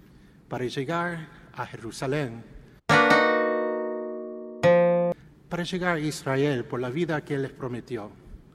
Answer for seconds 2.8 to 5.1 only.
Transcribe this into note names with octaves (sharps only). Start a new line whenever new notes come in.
A#3 D4 F#4 B4
D#4 F#4
F3